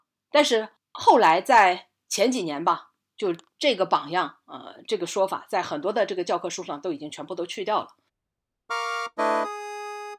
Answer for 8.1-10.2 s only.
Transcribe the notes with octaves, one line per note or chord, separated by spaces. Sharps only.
A#4 F5 A#5 C#6 D6 F6
A3 D4 E4 B4 D#5
G#4 D#6